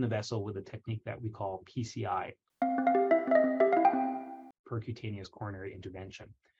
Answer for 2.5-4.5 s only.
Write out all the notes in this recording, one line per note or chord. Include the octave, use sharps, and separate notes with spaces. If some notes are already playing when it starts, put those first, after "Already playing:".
C4 F5
C4
F5
G4
E4 E5
C4 E5
D#5
C4
G4 E5
E4 F5
G5
C4